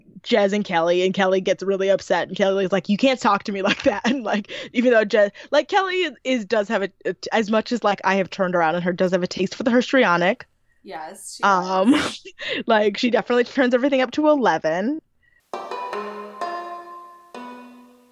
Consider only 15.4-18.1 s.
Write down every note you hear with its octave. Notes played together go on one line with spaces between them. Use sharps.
G4
B4
G#3
F4
B3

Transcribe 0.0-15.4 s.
Jez and Kelly, and Kelly gets really upset, and Kelly's like, "You can't talk to me like that." And like, even though Jez, like Kelly is, is does have a, as much as like I have turned around on her, does have a taste for the histrionic. yes, she Um, like she definitely turns everything up to eleven.